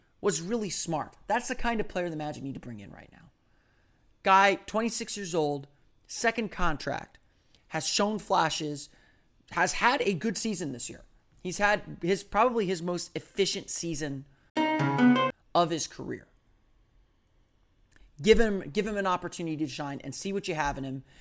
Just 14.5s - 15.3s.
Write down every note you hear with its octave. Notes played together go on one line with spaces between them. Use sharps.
D#4
C#3
B3
C5